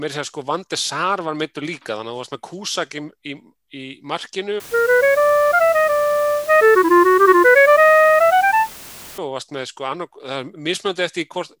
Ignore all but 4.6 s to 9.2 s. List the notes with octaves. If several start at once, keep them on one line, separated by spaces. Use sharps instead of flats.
A#4
B4
C#5
D5
F5
E5
D#5
D5
D#5
A4
F#4
E4
F4
F#4
G4
F#4
F4
B4
C#5
D5
D#5
E5
F#5
G5
A5